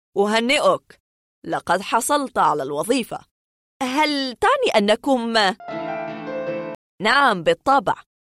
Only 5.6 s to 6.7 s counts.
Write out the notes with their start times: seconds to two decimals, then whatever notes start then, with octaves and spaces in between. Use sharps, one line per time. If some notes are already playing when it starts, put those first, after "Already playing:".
Already playing: F5
5.68 E3 A3 D4 E5
5.79 F5
5.88 G5
6.08 E3 A3 D4
6.27 C5
6.46 E3 A3 D4 C5